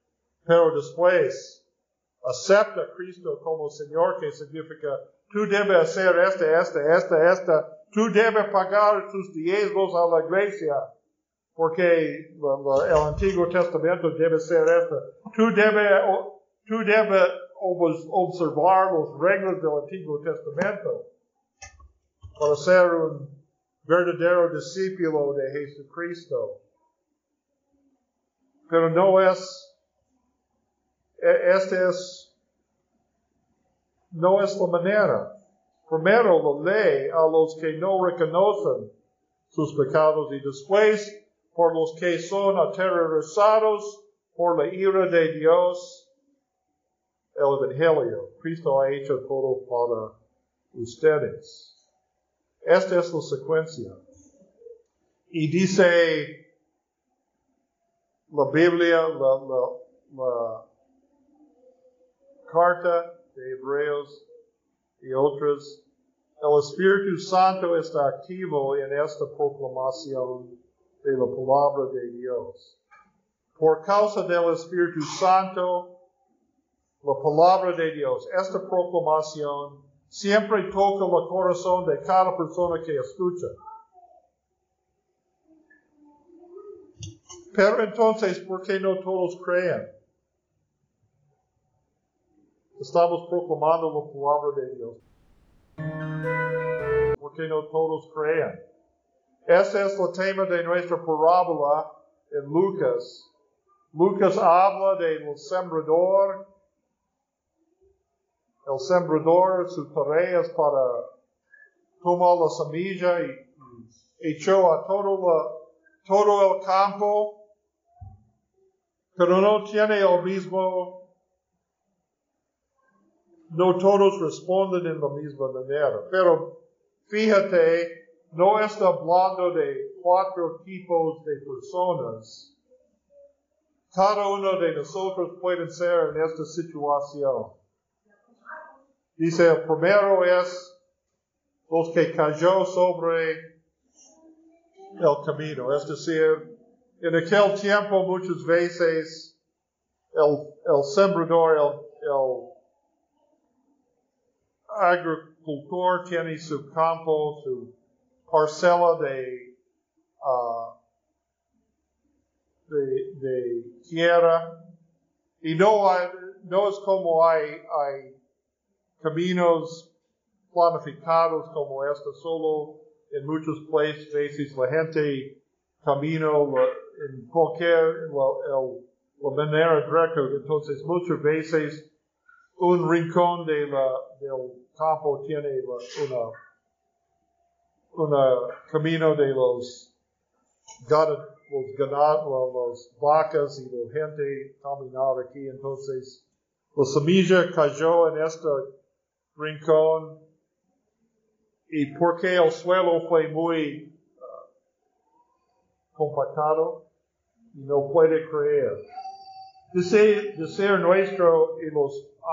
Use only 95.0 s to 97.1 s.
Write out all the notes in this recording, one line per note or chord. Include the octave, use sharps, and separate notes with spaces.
D#3 C#4 A6
D#6 F6 G6
B4
D#5 D7
C2 A4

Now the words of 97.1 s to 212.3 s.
¿Por qué no todos creen? Ese es el tema de nuestra parábola en Lucas. Lucas habla del sembrador. El sembrador, su tarea es para tomó la semilla y, echó a todo el campo, pero no tiene el mismo, no todos responden en la misma manera. Pero fíjate, no está hablando de cuatro tipos de personas. Cada uno de nosotros puede ser en esta situación. Dice, el primero es los que cayó sobre el camino. Es decir, en aquel tiempo muchas veces el, sembrador, el, agricultor tiene su campo, su parcela de, uh, tierra. Y no, es como hay, caminos planificados como esta, solo en muchos veces la gente camino en cualquier la, manera directa. Entonces muchas veces un rincón de la, del campo tiene una, una camino de los los ganados, las vacas y la gente caminar aquí. Entonces la semilla cayó en este rincón y porque el suelo fue muy uh, compactado y no puede creer. Dice, ser nuestro y los